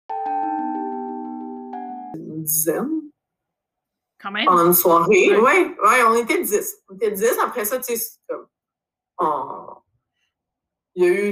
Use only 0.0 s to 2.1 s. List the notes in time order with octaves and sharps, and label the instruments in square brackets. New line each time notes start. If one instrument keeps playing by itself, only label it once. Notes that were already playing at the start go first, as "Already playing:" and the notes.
[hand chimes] A4 G5 A5
D4 G5 A5
D#4
B3
G4
B3
D#4
B3
G4
B3
D4 F#5 G#5
A3